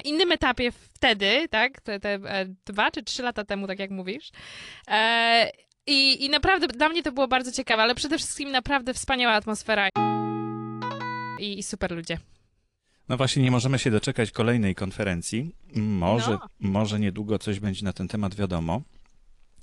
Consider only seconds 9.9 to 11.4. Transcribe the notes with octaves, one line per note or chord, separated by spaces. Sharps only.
B2 A3 E4 G#4
B4
C#5
B4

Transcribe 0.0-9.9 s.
innym etapie wtedy, tak, te, te e, dwa czy trzy lata temu, tak jak mówisz. i, I naprawdę dla mnie to było bardzo ciekawe, ale przede wszystkim naprawdę wspaniała atmosfera